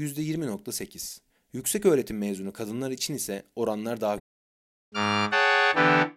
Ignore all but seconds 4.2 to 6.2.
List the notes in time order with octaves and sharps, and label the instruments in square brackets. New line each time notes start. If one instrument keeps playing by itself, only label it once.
[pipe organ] G#2 D6 F6
G#4 C#5 F#5 G5 A5
D3 E3 B3 G4 A4